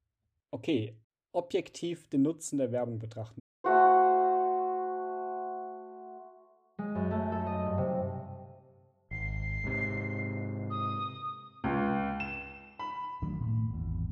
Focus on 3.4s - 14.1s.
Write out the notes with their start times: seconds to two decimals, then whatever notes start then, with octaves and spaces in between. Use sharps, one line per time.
3.64 A3 F#4 C5
6.79 G#3
6.95 F#2
7.11 A3
7.32 A4
7.46 D#5
7.65 G2
7.78 C3
9.11 G#1 C7
9.64 G#2 C3
10.70 D#6
11.64 C#2
12.20 E7
12.79 B5
13.22 D#3 F#3 A3 D4
13.40 A2
13.70 G#1 E2